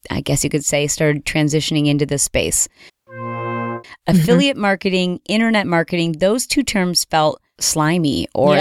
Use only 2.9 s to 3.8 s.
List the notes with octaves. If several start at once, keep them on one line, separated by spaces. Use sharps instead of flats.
A#2 C5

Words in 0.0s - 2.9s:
I guess you could say, started transitioning into this space.